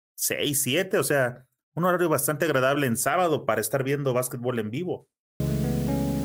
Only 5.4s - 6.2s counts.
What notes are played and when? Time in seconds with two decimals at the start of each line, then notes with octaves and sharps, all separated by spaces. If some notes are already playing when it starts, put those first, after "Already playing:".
Already playing: C#2 C#3 E3 G#3
5.48 A3
5.64 B3
5.88 C#4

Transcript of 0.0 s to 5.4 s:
seis, siete, o sea, un horario bastante agradable en sábado para estar viendo básquetbol en vivo.